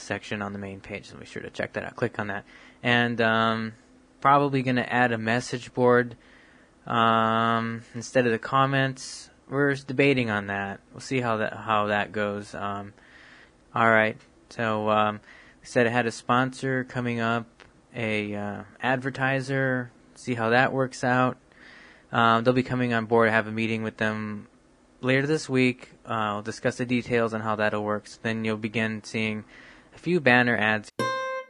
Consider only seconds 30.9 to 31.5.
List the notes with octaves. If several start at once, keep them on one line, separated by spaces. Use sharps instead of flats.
C5